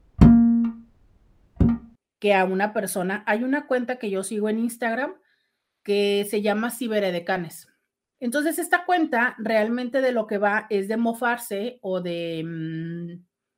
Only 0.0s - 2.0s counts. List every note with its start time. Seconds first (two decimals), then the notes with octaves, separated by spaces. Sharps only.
0.21 A#3
1.60 A#3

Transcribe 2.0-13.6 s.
que a una persona, hay una cuenta que yo sigo en Instagram que se llama Ciberedecanes. Entonces, esta cuenta realmente de lo que va es de mofarse o de... Mm,